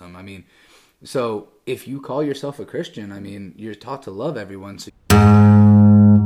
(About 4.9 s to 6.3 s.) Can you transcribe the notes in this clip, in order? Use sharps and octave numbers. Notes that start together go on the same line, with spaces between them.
G#2